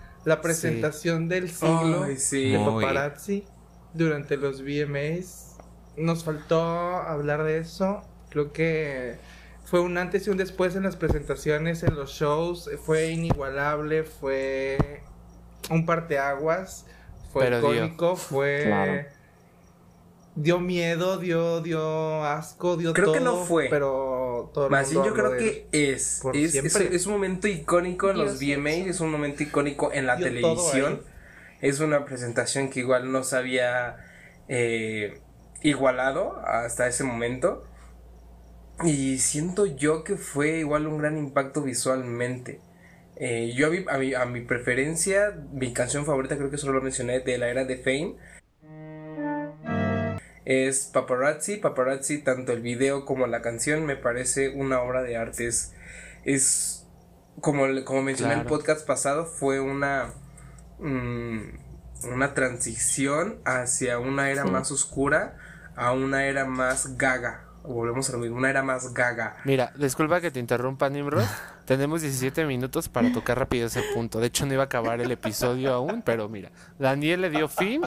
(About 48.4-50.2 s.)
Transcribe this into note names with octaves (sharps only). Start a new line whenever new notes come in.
D#3
D4
C2 G2 D#3 F3 A#3 E5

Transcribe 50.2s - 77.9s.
es Paparazzi. Paparazzi, tanto el video como la canción, me parece una obra de arte. Es, es como, como mencioné en el podcast pasado, fue una, mm, una transición hacia una era Sí. más oscura a una era más gaga. Volvemos a lo mismo, una era más gaga. Mira, disculpa que te interrumpa, Nimrod. Tenemos 17 minutos para tocar rápido ese punto. De hecho, no iba a acabar el episodio aún, pero mira, Daniel le dio fin